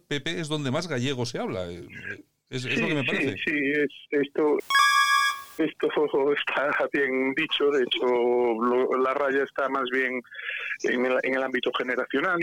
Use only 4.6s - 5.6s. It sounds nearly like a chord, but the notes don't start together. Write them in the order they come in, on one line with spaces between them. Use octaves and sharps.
C#6 G#6 D6